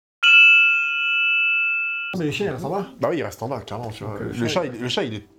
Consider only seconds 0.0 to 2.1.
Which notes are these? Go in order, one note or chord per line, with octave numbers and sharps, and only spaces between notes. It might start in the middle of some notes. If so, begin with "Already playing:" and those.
F6 D#7 E7 F#7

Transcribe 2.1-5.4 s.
mais les chiens, ça va. Bah oui, il reste en bas, clairement, tu vois. Euh, le, le chat, il, le chat, il est